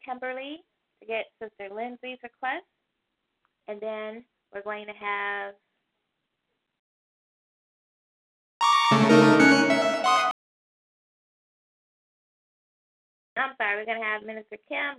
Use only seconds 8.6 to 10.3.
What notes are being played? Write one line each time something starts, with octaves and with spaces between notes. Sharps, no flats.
A#5 C#6 D6
C#3 A3
A3 D#4 A#4
C#4 F#6 C#7
E5
F#5 C6 D#6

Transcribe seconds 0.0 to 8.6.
Kimberly to get Sister Lindsay's request. And then we're going to have